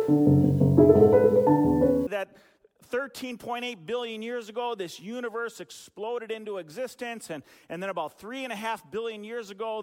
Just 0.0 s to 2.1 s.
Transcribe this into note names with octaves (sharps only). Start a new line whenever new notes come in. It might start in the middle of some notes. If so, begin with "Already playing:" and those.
Already playing: A4
D3
F#1
F#1
F#1
E4 G#4
A4
G#2
A4
G#3 B4
A4
G#3
B4
D3 A5
E2
C#4 B4